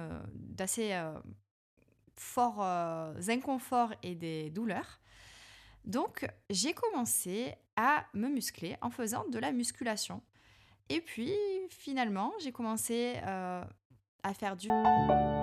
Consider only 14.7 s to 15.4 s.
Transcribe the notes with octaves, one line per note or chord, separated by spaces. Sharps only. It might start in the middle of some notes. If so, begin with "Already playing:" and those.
Already playing: A3 F#5 A5
F#5 A5
D2
D5 F#5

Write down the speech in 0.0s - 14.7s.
euh, d'assez euh, forts inconforts et des douleurs. Donc j'ai commencé à me muscler en faisant de la musculation. Et puis finalement, j'ai commencé à faire du